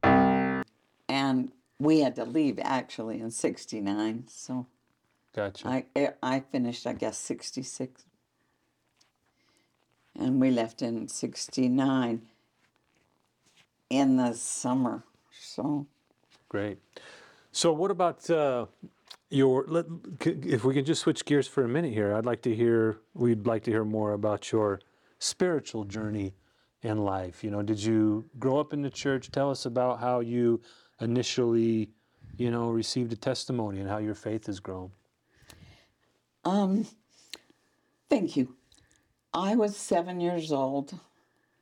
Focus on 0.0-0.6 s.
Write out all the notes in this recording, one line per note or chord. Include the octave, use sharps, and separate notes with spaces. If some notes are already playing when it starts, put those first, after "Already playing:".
C2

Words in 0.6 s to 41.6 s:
And we had to leave actually in 69. So Gotcha. I, I finished, I guess, 66. And we left in 69 in the summer. So Great. So, what about uh, your? Let, if we can just switch gears for a minute here, I'd like to hear. We'd like to hear more about your spiritual journey in life. You know, did you grow up in the church? Tell us about how you initially, you know, received a testimony and how your faith has grown. Um, thank you. I was seven years old